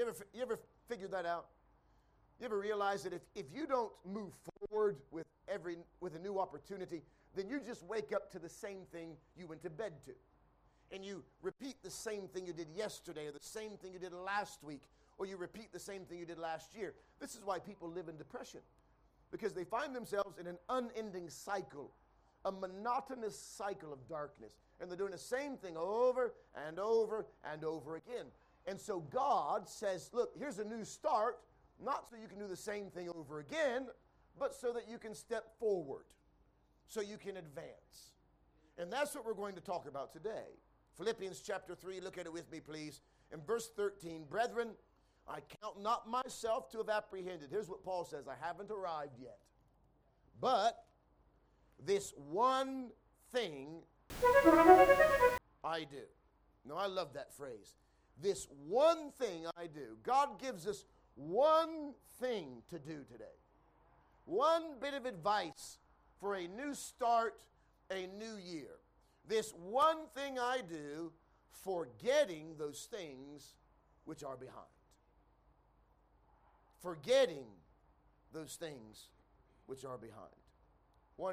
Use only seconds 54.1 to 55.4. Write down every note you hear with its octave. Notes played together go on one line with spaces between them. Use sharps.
B4
C#5
E4
D#4
E4
F#4
C#5
C#5
D#5
C#5
B4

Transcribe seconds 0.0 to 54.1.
ever, you ever figured that out? You ever realize that if, if you don't move forward with, every, with a new opportunity, then you just wake up to the same thing you went to bed to. And you repeat the same thing you did yesterday, or the same thing you did last week, or you repeat the same thing you did last year. This is why people live in depression, because they find themselves in an unending cycle a monotonous cycle of darkness. And they're doing the same thing over and over and over again. And so God says, look, here's a new start, not so you can do the same thing over again, but so that you can step forward, so you can advance. And that's what we're going to talk about today. Philippians chapter 3, look at it with me, please. In verse 13, brethren, I count not myself to have apprehended. Here's what Paul says I haven't arrived yet. But this one thing